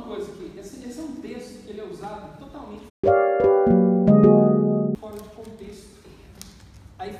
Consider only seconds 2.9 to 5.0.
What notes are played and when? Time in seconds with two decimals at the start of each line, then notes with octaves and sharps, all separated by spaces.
3.04 G4 A#4 C#5 D5 F5
3.40 G4 B4
3.67 F#3 A#3
4.07 D3 G#3 D#5
4.23 A#3 F#4 G#4